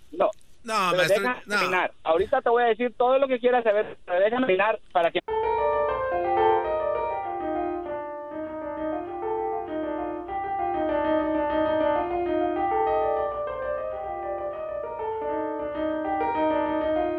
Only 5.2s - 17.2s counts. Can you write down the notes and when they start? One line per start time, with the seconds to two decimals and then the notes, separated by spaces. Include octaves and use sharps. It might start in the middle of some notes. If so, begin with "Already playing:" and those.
5.28 A4
5.43 A#4
5.58 D5
5.73 D5
5.88 C5
6.12 F4
6.24 G4
6.37 A4
6.49 A#4
6.64 D#5
6.80 D5
6.95 A#4
7.10 G4
7.25 F4
7.40 D#4
7.55 F4
7.86 D4
8.31 D#4
8.46 D#4
8.61 D4
8.77 D#4
8.92 F4
9.07 G4
9.22 A4
9.37 G4
9.53 F4
9.68 D#4
9.83 D4
9.98 F4
10.28 G4
10.44 G4
10.59 F4
10.74 D#4
10.89 D4
11.04 D#4
11.19 D#4
11.35 D4
11.50 D#4
11.65 D#4
11.80 D4
11.95 F4
12.11 F4
12.26 D#4
12.41 F4
12.56 G4
12.71 A4
12.87 D#5
13.02 D5
13.17 D5
13.32 D5
13.47 C5
13.62 D5
13.78 D#5
13.93 G4
14.03 G4
14.08 F4
14.23 D5
14.38 D5
14.53 D#5
14.69 D5
14.83 A#4
14.99 A4
15.21 D4
15.29 D#4
15.59 D4
15.75 D#4
15.90 D#4
16.05 G4
16.20 A#4
16.35 D#4
16.50 D4
16.66 D#4
16.81 D#4
16.96 F4